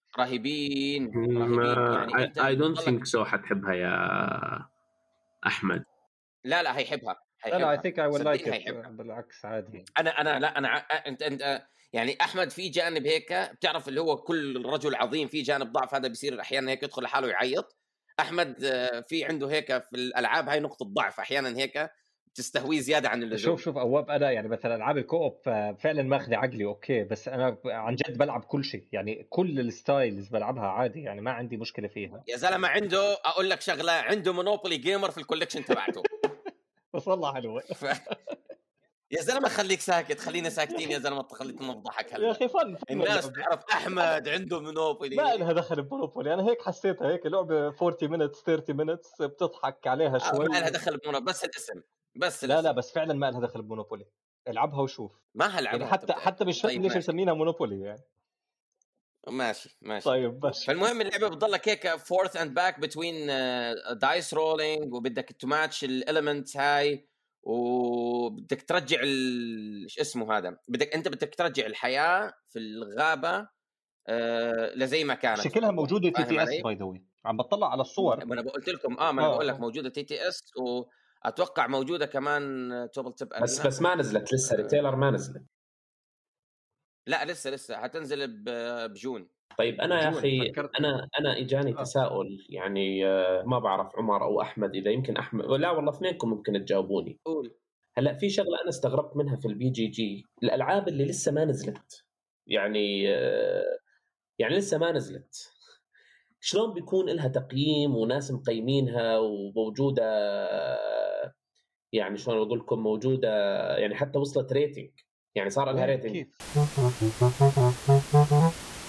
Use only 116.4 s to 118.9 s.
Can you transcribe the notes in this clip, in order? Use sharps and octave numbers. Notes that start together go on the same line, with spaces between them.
D3
C#3
B2
A2
B2
C#3
C#3
B2
C#3
D3
D3
E3